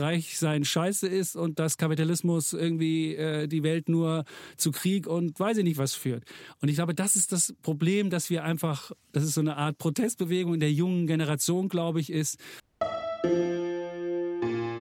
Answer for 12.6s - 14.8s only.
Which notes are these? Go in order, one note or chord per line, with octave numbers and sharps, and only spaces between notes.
E5
F3
A#2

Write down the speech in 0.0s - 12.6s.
Reichsein scheiße ist und dass Kapitalismus irgendwie äh, die Welt nur zu Krieg und weiß ich nicht was führt. Und ich glaube, das ist das Problem, dass wir einfach, das ist so eine Art Protestbewegung in der jungen Generation, glaube ich, ist,